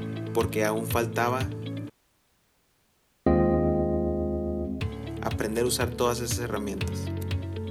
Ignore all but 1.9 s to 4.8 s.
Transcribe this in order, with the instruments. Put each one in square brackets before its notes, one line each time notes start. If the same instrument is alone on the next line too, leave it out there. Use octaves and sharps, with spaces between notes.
[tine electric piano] D#2 G#3 C4 F4 D#5